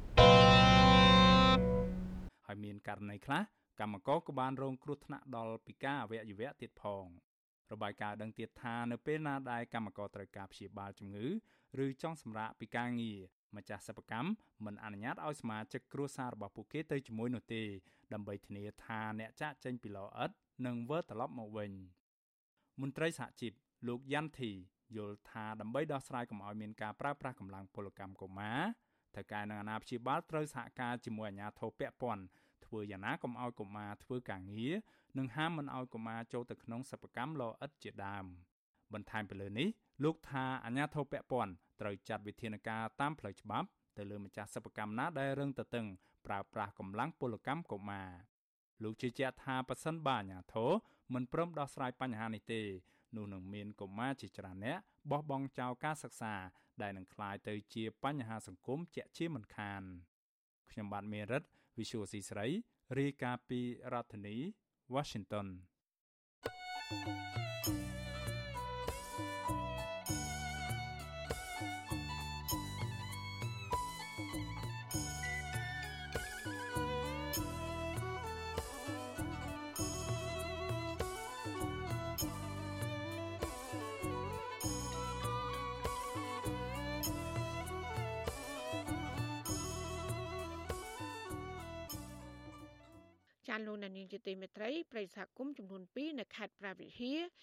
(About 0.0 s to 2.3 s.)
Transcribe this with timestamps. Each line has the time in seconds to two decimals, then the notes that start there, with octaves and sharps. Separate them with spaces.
0.18 C2 A#2 F#3 C4 B4 D#5 F5